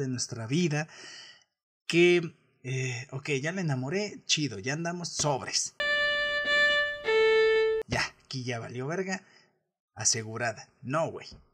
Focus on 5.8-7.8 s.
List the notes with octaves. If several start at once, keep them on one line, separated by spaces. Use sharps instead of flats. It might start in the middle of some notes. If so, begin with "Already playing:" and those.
Already playing: D5
D5
A4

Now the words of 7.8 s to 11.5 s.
ya, aquí ya valió verga, asegurada. No, güey,